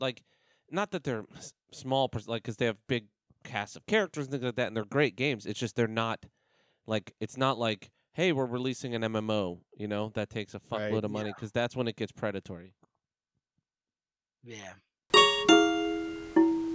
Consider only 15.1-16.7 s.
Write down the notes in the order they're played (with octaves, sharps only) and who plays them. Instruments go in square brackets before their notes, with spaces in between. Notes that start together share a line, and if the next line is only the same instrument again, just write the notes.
[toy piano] G#4 C#6 [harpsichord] C#5 A#5
[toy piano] E4 G#4 [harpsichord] F5
[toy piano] E4